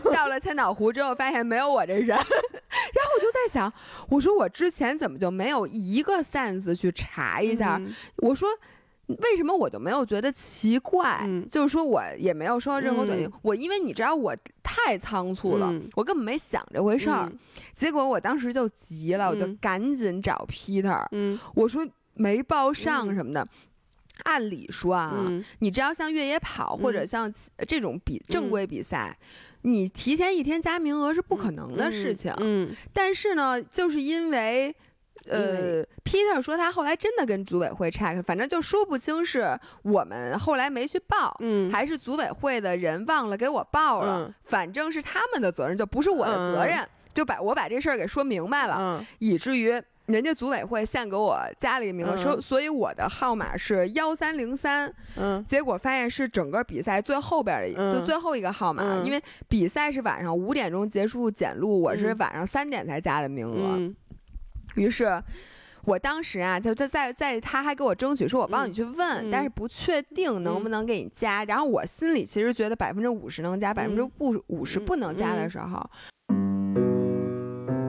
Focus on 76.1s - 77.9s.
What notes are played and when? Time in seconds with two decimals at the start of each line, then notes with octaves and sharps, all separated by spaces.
76.29 G2
76.76 B2
77.68 C3